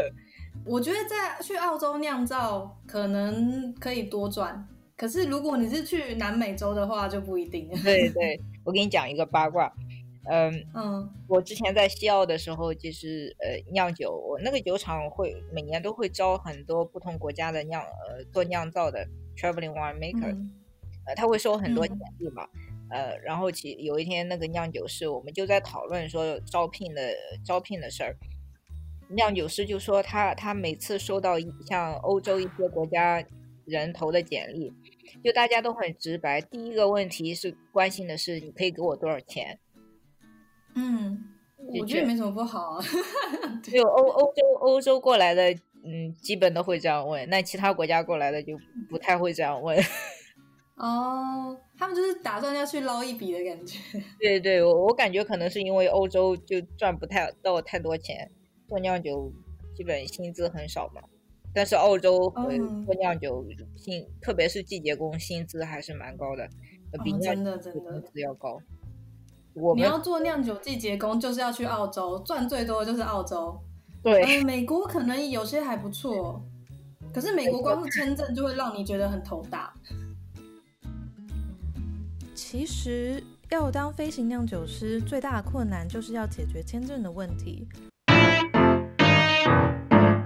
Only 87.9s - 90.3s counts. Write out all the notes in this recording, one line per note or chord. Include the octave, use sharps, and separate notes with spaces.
A#1 A2 F3 E4
F2 C3 F3 A3
G#1 G2 D#3 D#4
F#1 E2 B2
G#1 G#2 F3 A3 D4